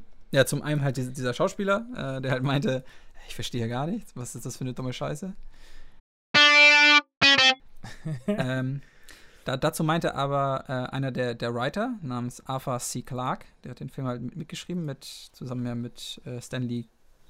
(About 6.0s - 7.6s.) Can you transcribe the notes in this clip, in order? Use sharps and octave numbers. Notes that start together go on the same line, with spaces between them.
D4
C#4
C4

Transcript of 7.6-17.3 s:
ähm, da, dazu meinte aber äh, einer der, der Writer namens Arthur C. Clarke, der hat den Film halt mit, mitgeschrieben, mit, zusammen ja mit äh, Stanley